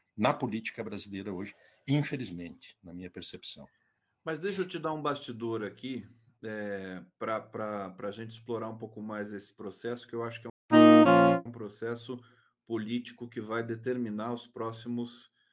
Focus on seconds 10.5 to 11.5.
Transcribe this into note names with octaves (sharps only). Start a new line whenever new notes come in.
A#2 A#3 D#4
A#2 F3 C#4 F4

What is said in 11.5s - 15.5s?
um processo político que vai determinar os próximos